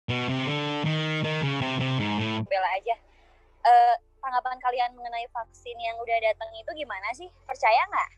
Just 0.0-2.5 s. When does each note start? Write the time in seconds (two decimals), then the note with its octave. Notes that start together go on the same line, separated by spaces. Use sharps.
0.09 B2
0.29 C3
0.47 D3
0.85 D#3
1.24 D#3
1.42 C#3
1.61 C3
1.80 C3
1.99 G#2
2.18 A2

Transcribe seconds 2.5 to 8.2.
Bella aja. Eh, tanggapan kalian mengenai vaksin yang udah datang itu gimana sih? Percaya nggak?